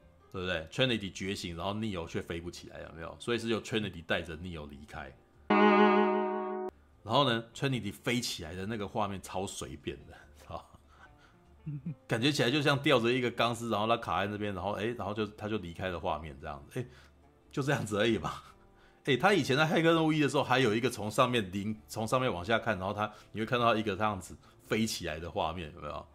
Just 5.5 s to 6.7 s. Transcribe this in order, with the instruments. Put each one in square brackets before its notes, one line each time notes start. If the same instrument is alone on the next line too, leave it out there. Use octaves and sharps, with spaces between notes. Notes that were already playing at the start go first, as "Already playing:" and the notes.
Already playing: [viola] G#3 [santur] D#4 F#4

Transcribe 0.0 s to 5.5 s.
对不对？Trinity 觉醒，然后 Neo 却飞不起来，有没有？所以是由 Trinity 带着 Neo 离开。